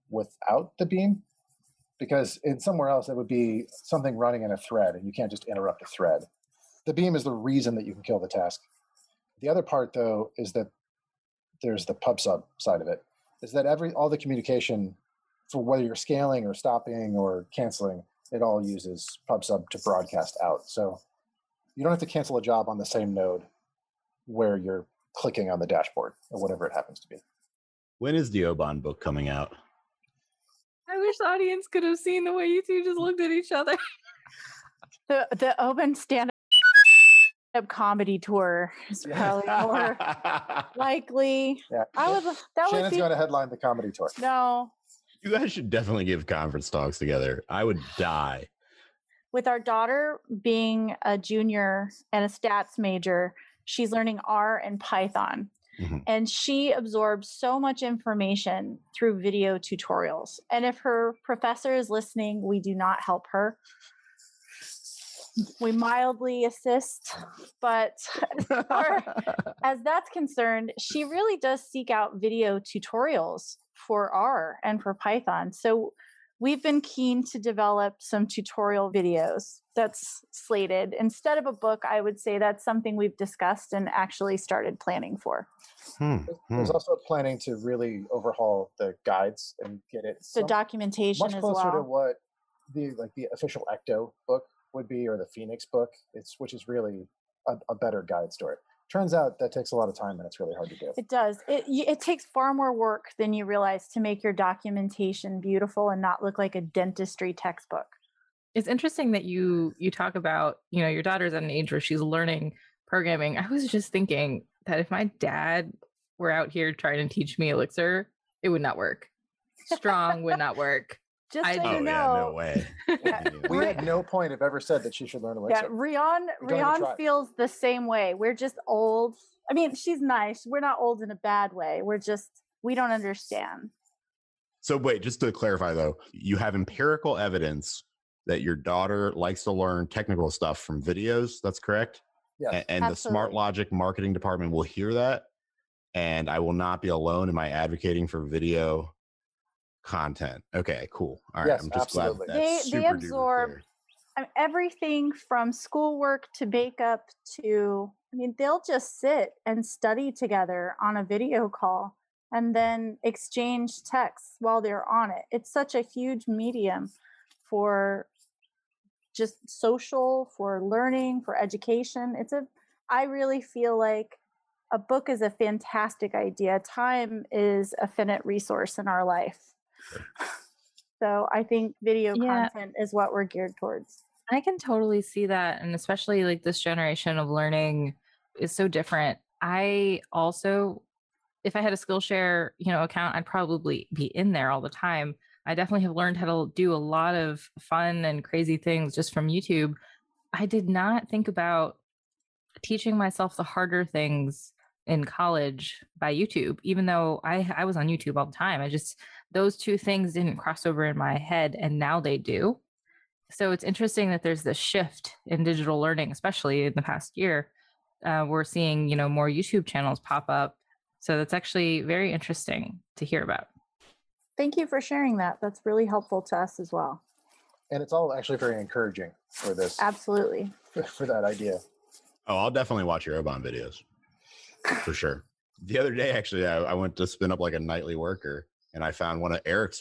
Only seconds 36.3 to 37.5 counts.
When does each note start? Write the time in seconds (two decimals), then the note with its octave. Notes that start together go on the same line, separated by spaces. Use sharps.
36.52 F#7
36.63 F#6
36.74 G#6
36.85 E7